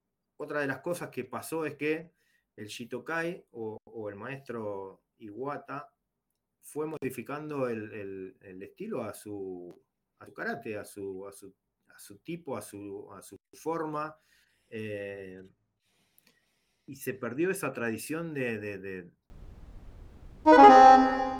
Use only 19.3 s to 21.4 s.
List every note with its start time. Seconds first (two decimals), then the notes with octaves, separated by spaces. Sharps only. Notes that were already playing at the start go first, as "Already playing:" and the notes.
20.46 D#4
20.52 B4
20.57 C#4
20.63 G#4
20.69 C4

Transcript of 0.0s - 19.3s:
otra de las cosas que pasó es que el Shitokai o, el maestro Iwata fue modificando el, estilo a su, a su karate, a su, a su, a su tipo, a su, a su forma. Eh, y se perdió esa tradición de,